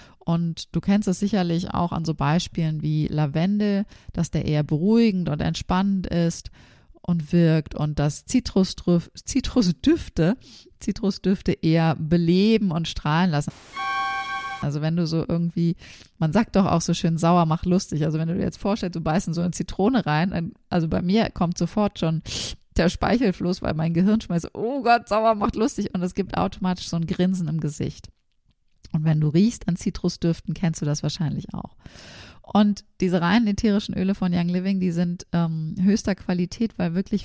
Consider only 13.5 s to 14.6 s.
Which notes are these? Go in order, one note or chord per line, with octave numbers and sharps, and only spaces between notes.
G5 C#6